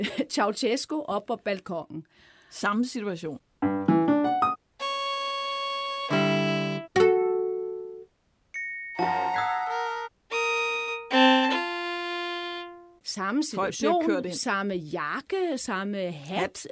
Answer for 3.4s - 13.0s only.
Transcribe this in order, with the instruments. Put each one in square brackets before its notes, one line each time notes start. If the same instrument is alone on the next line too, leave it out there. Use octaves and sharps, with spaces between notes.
[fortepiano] G2
E3
D4
F#5
D#6
[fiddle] C#5
[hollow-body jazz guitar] D3 G3 [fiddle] E4
[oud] F#4 A4
[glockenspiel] A#6 C#7
[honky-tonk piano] F#2 F3 [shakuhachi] F#5 [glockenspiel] A5 [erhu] A#5
[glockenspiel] D#6 F#6 B6 [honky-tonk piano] E6 G#6 C7
[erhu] A#4
[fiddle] A#4 D#6
C4 A5
F4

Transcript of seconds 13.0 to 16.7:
Samme situation, kørt ind. samme jakke, samme hat.